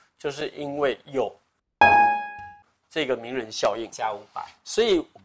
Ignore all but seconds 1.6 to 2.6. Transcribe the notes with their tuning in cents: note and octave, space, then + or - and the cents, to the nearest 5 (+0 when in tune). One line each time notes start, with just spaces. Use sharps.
G#5 -10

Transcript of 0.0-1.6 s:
就是因为有